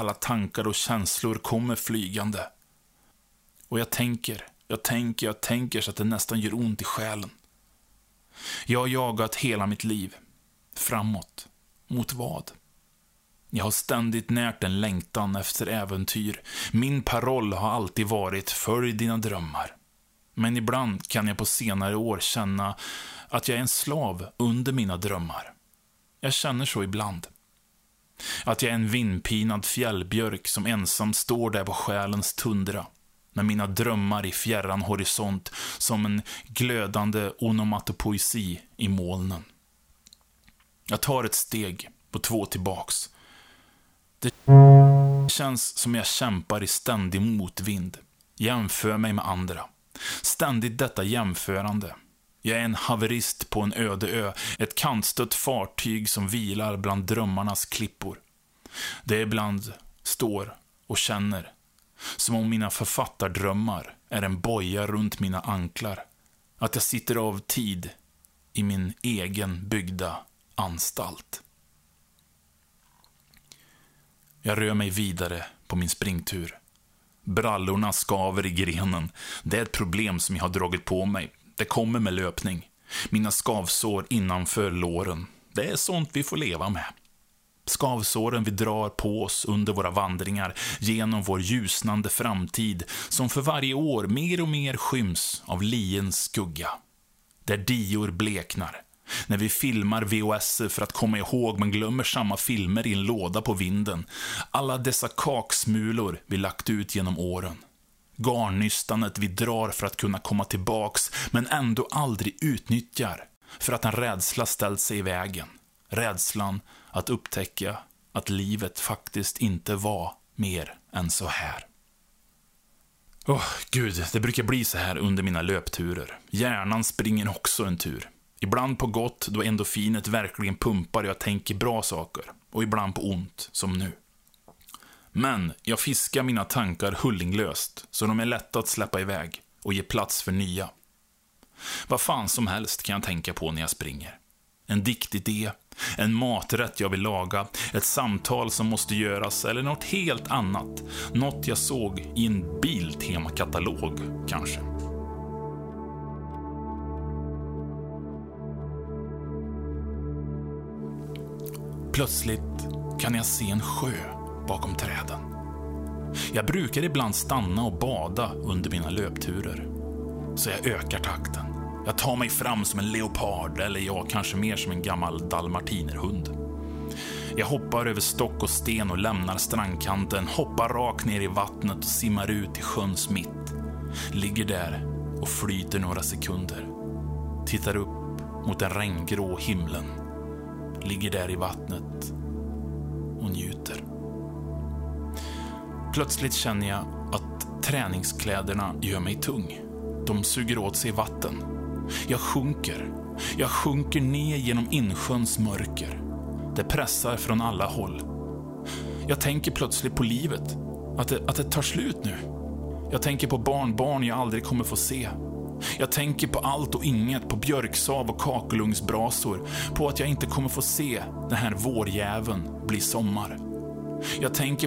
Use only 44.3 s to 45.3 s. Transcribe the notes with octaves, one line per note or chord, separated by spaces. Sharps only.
C#3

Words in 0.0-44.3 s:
alla tankar och känslor kommer flygande. Och jag tänker, jag tänker, jag tänker så att det nästan gör ont i själen. Jag har jagat hela mitt liv. Framåt. Mot vad? Jag har ständigt närt en längtan efter äventyr. Min paroll har alltid varit Följ dina drömmar. Men ibland kan jag på senare år känna att jag är en slav under mina drömmar. Jag känner så ibland. Att jag är en vindpinad fjällbjörk som ensam står där på själens tundra. Med mina drömmar i fjärran horisont som en glödande onomatopoesi i molnen. Jag tar ett steg och två tillbaks. Det